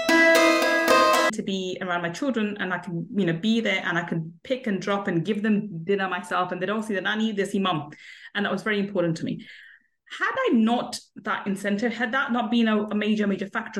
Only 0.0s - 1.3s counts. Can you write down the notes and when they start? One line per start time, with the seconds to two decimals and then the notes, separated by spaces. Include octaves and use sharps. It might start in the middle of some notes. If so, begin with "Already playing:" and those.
Already playing: E5
0.09 E4
0.35 C5 D#5
0.62 E4
0.88 C5 D#5
1.13 E4 E5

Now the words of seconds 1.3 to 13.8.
to be around my children and I can, you know, be there and I can pick and drop and give them dinner myself and they don't see the nanny, they see mom. And that was very important to me. Had I not that incentive, had that not been a, a major, major factor